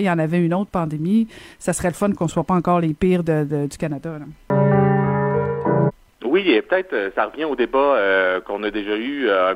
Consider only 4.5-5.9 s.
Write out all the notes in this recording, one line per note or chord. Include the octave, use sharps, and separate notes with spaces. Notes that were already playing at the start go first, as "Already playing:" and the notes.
Already playing: C#3 G3
G4
G#4
A#4
C#3 E3 G3 B4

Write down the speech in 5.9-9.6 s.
Oui, et peut-être euh, ça revient au débat euh, qu'on a déjà eu euh, un